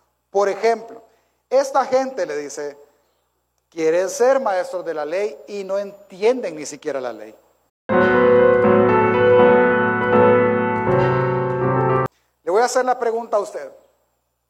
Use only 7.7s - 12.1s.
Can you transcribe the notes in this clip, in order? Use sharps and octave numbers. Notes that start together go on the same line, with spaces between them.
A2 F#3 B3 C5
B4
C5
A2 F#3 B3
A4
B4
A2 F#3 B3
B4
A2 F#3 B3 A4
C3 F#3 C4
C3 F#3 C4 G4
A4
G4